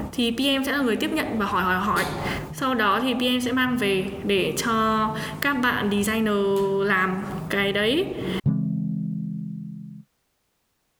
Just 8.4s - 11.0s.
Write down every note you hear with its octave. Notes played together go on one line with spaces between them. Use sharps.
C#3 E3 G#3 C4